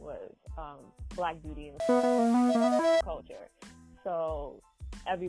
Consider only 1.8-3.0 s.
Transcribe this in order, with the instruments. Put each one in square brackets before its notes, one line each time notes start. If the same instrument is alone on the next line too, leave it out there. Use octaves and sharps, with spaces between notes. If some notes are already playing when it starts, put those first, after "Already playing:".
Already playing: [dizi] E5
[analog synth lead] B3
B3
A#3
B3
[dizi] E5
[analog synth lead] A#3
[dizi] E5
[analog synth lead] B3
[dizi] D#5
[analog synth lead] E4 [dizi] E5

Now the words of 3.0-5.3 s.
Culture," so every